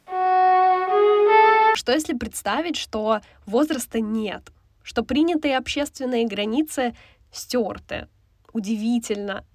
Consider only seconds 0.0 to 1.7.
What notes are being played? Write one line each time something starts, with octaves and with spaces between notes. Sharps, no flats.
F#4
G#4
A4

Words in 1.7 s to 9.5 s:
что если представить, что возраста нет, что принятые общественные границы стерты? Удивительно,